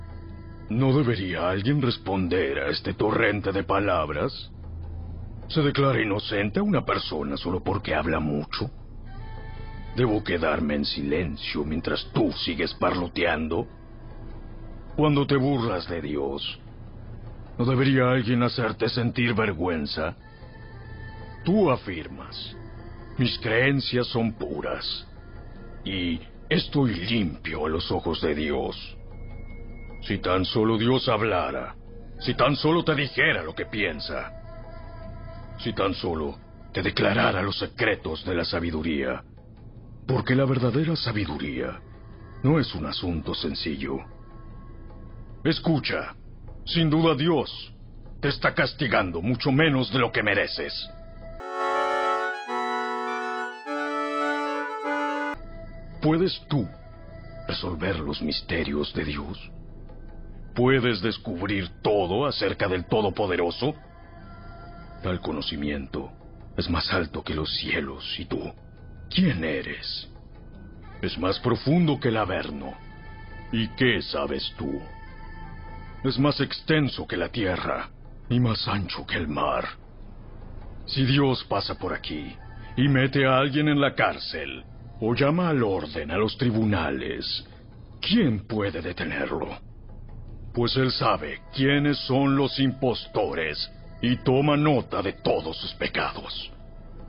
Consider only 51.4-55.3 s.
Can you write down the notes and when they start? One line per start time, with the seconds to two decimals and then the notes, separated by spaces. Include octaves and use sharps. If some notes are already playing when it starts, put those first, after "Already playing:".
Already playing: C#4 F#4 A4
51.59 E5
51.74 D5
51.89 D5
52.03 E5
52.18 F#5
52.33 G#5
52.48 B3 F#4 A4 B5
53.07 D6
53.21 E6
53.36 F#6
53.51 A5
53.66 D4 A4 G#5
53.76 F#5
53.85 E5
54.21 F#5
54.28 E5
54.37 D5
54.46 C#5
54.54 B4
54.69 A4
54.79 A4
54.84 D4 G#4 B4
54.98 A4
55.08 C#5
55.13 B4